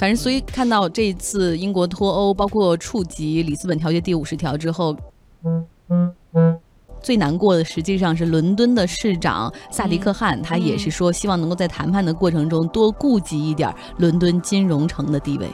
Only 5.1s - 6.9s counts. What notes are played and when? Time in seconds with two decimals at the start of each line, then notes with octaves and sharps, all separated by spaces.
5.44 E3
5.90 F3
6.35 E3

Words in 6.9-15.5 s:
最难过的实际上是伦敦的市长萨迪克汗，他也是说希望能够在谈判的过程中多顾及一点伦敦金融城的地位。